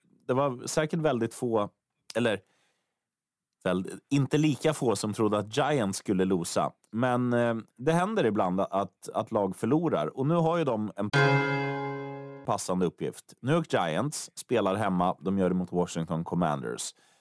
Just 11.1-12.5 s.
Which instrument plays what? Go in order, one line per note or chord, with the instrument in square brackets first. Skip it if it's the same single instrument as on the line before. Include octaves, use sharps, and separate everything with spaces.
[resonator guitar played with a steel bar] C#3 G#4 C5